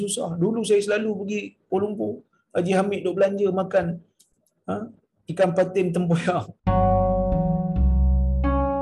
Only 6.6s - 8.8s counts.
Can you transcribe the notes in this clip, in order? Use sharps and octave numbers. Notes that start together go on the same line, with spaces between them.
G1 F#3
E3
C2
C#4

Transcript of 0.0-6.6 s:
susah. Dulu saya selalu pergi Kuala Lumpur. Haji Hamid duk belanja makan ha? ikan patin tempoyak.